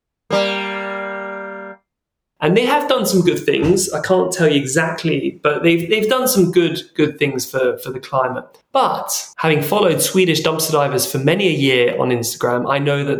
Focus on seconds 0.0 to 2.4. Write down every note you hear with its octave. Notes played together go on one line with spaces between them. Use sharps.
G3 A#3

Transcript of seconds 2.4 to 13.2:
And they have done some good things. I can't tell you exactly, but they've, they've done some good, good things for, for the climate. But having followed Swedish dumpster divers for many a year on Instagram, I know that